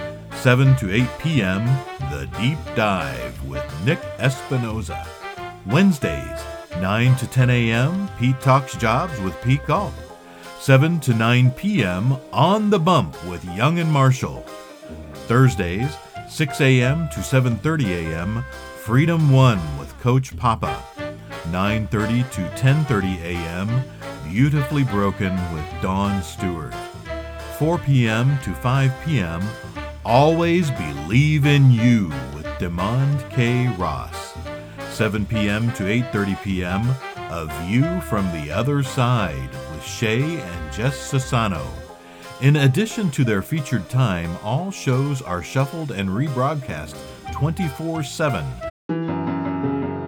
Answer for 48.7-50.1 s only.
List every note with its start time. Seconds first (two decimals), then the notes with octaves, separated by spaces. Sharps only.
48.89 E3
49.08 F#2
49.27 F#2
49.45 F#2
49.63 C#3
49.82 F#2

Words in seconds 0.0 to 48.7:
7 to 8 p.m., The Deep Dive with Nick Espinoza. Wednesdays, 9 to 10 a.m., Pete Talks Jobs with Pete Gault. 7 to 9 p.m., On the Bump with Young and Marshall. Thursdays, 6 a.m. to 7:30 a.m., Freedom 1 with Coach Papa. 9:30 to 10:30 a.m., Beautifully Broken with Dawn Stewart. 4 p.m. to 5 p.m., Always Believe in You with Demond K. Ross. 7 p.m. to 8:30 p.m., A View from the Other Side with Shay and Jess Sassano. In addition to their featured time, all shows are shuffled and rebroadcast 24 7